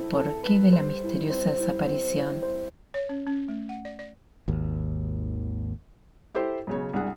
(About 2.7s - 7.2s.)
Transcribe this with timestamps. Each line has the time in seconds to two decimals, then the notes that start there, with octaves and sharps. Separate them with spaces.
2.94 C#5
3.09 C#4
3.26 C#4
3.48 A3
3.69 F#5
3.85 D5
3.99 D5
4.48 G#1 D#2
6.35 E4 G4 A4 C5
6.67 B1 C#3 C#5
6.93 C2 D4 G#4 F#5